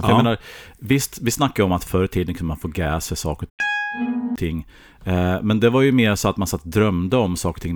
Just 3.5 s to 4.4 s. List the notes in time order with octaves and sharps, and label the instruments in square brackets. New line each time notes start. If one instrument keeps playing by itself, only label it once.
[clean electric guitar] G#5
[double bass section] G#3 A#3 B3